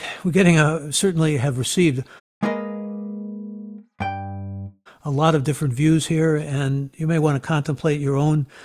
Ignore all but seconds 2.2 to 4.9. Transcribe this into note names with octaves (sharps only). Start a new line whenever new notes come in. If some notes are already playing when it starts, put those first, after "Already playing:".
G#3 A#3 G#4 A#4 B4 D#5
G2 G5